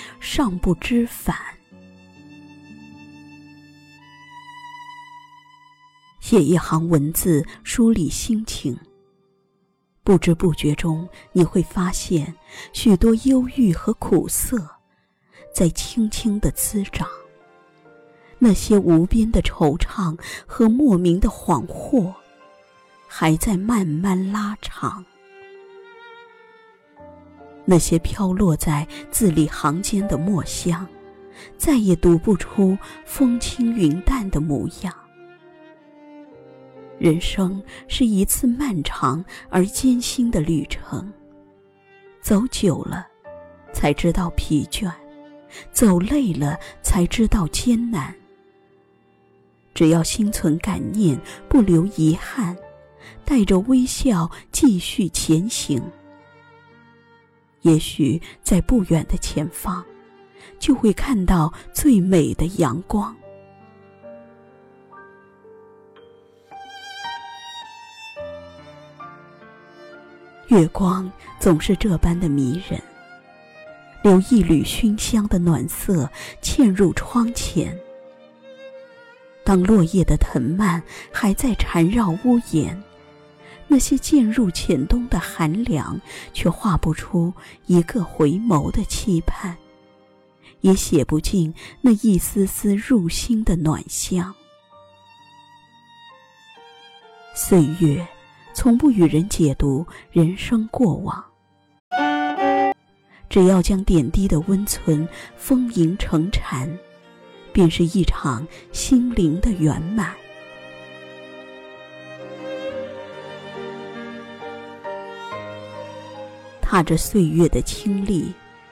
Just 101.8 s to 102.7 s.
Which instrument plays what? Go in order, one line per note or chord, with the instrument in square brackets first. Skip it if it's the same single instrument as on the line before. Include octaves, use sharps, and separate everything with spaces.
[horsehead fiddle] D4 F#5
C#4 G4